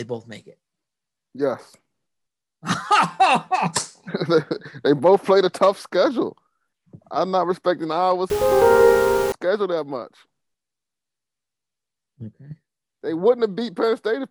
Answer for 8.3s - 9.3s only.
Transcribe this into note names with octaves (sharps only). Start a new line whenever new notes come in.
G#4
C5
G4
A#4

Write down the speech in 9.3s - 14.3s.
schedule that much. Okay. They wouldn't have beat Penn State if